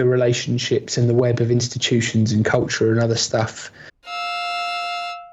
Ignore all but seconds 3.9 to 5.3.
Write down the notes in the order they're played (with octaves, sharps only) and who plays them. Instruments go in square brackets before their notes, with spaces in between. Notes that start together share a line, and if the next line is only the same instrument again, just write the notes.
[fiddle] F5 E6